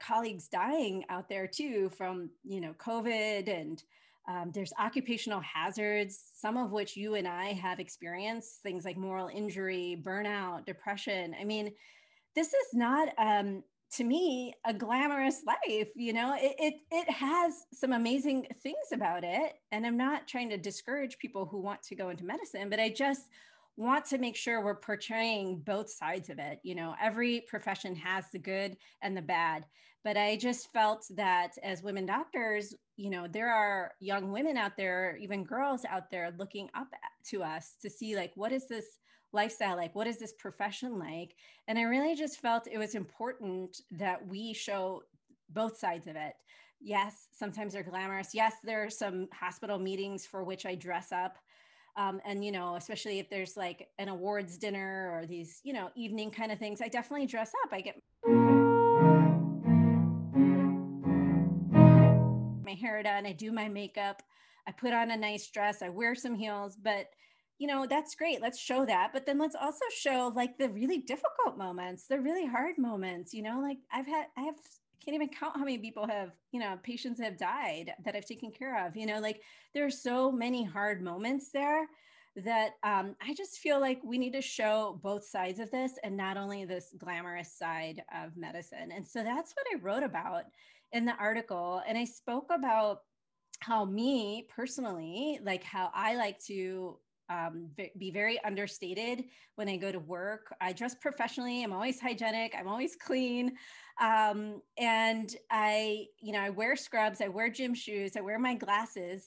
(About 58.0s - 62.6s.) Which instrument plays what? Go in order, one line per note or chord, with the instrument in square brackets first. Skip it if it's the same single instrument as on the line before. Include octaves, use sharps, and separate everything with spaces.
[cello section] A#2 A#3 C#4 [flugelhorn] A#4
[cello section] C#3 E3 G#3 D#4
G#2 E3 A#3
C#3 F#3 C#4
E2 C#3 F#3
E2 B2 G#3 D#4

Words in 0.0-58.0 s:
colleagues dying out there too from, you know, COVID and um, there's occupational hazards, some of which you and I have experienced, things like moral injury, burnout, depression. I mean, this is not um, to me a glamorous life you know it, it it has some amazing things about it and i'm not trying to discourage people who want to go into medicine but i just want to make sure we're portraying both sides of it you know every profession has the good and the bad but i just felt that as women doctors you know there are young women out there even girls out there looking up to us to see like what is this lifestyle like? What is this profession like? And I really just felt it was important that we show both sides of it. Yes, sometimes they're glamorous. Yes, there are some hospital meetings for which I dress up. Um, and you know especially if there's like an awards dinner or these you know evening kind of things i definitely dress up. I get